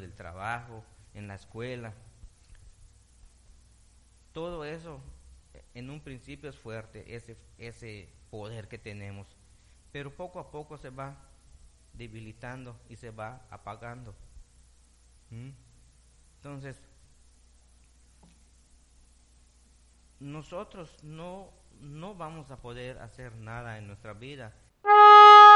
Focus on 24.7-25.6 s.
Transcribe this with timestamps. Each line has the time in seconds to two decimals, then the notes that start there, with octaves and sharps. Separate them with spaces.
24.87 G#4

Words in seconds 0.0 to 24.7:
del trabajo, en la escuela. Todo eso en un principio es fuerte, ese, ese poder que tenemos, pero poco a poco se va debilitando y se va apagando. ¿Mm? Entonces, nosotros no, no vamos a poder hacer nada en nuestra vida